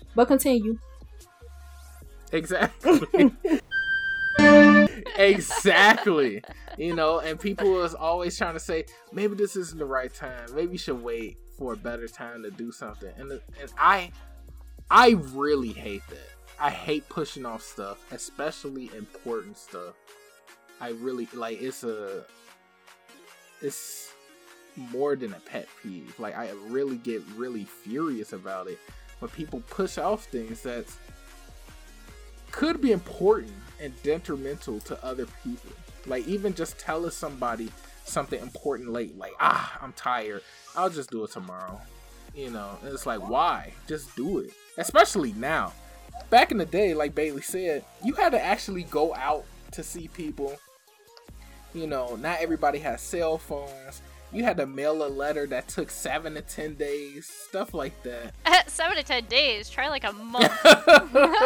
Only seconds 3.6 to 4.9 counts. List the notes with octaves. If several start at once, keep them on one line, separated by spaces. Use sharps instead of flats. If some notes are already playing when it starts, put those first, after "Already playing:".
G6
G#3 D4 D5